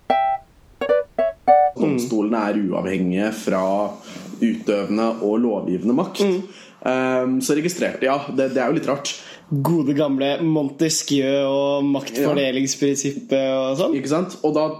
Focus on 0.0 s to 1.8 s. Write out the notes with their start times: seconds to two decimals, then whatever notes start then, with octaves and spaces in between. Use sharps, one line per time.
0.10 E5 G5
0.81 C#5
0.89 B4 D5
1.18 C#5 E5
1.48 D5 F#5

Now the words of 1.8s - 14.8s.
at domstolene er uavhengige fra utøvende og lovgivende makt. Um, så registrerte Ja, det, det er jo litt rart. Gode gamle Montesquieu og maktfordelingsprinsippet og sånn. Ikke sant? Da,